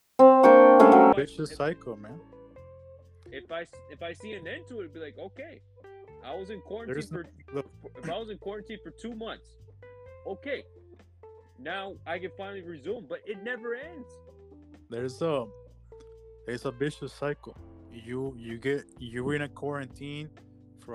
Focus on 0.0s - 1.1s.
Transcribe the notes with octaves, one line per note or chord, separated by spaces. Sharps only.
C4
A#3 D4 G5 C#6
G3 A3 C#4 F5
F#3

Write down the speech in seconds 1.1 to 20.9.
I- vicious if- cycle, man. if I if I see an end to it, it'd be like, okay, I was in quarantine There's for no, if I was in quarantine for two months, okay, now I can finally resume, but it never ends. there's a it's a vicious cycle. You you get you're in a quarantine for